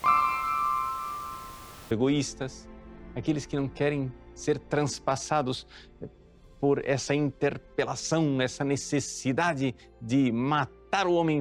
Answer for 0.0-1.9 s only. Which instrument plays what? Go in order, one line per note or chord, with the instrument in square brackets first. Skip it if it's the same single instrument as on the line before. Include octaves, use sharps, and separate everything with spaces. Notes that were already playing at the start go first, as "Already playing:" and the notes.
[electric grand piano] C6 D6 E6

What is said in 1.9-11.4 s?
egoístas, aqueles que não querem ser transpassados por essa interpelação, essa necessidade de matar o homem